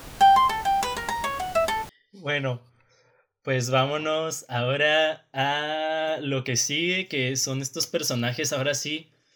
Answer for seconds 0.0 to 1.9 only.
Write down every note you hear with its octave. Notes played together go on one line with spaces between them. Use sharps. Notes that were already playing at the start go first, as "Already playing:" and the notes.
G5
C6
A4
G5
B4
A#4
A#5
C#5
F#5
E5
A4